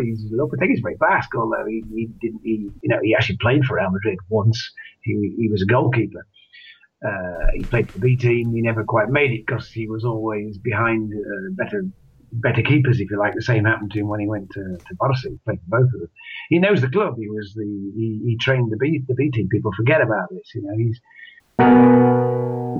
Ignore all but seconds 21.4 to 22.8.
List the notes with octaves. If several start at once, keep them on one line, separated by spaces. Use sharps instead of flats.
B2 B3 A#4 F#5 G#5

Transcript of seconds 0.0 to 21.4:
He's Lopetegui's very Basque, although he, he didn't, he, you know, he actually played for Real Madrid once. He, he was a goalkeeper. Uh, he played for the B team. He never quite made it because he was always behind uh, better better keepers, if you like. The same happened to him when he went to, to Barca. He played for both of them. He knows the club. He was the he, he trained the B the B team. People forget about this. You know, he's